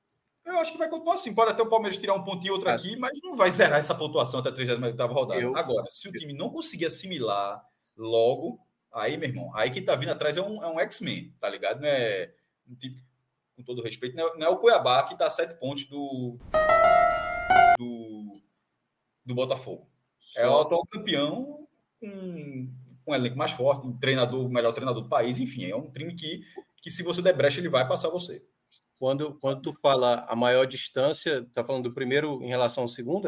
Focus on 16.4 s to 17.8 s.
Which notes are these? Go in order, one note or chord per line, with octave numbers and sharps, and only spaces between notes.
D#5
E5
F5
F#5
F5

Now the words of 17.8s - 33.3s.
do, do Botafogo. Só... É o atual campeão com, com um elenco mais forte, um treinador, o melhor treinador do país, enfim, é um time que que se você der brecha, ele vai passar você. Quando, quando tu fala a maior distância, tá falando do primeiro em relação ao segundo,